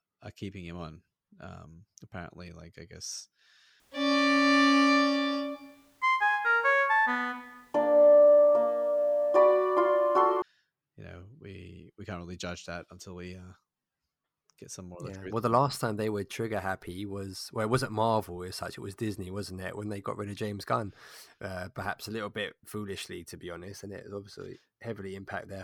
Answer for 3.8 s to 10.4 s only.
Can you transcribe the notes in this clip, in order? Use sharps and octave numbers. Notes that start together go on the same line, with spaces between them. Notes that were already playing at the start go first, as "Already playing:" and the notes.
C#4 D5
C6
G#5
A#4
C#5
A5
B3
A#3 D4 D5
A#3
F#4 D5 B5 D6
F4 C6
F#4 A4 C6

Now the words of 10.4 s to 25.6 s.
you know we we can't really judge that until we uh, get some more. Yeah. Well, the last time they were trigger happy was well, it wasn't Marvel as such; it was Disney, wasn't it? When they got rid of James Gunn, uh, perhaps a little bit foolishly, to be honest, and it obviously heavily impact their